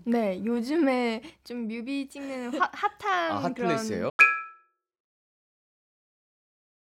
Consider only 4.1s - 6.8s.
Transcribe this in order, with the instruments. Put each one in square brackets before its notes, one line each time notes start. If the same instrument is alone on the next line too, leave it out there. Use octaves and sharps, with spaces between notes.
[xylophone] E6 G#6 D7 D#7